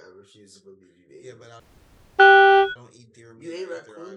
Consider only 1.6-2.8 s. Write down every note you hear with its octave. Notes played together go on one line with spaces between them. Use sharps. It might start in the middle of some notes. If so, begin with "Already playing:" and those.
G4 F#6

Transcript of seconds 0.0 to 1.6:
I refuse to believe you ate. Yeah, but I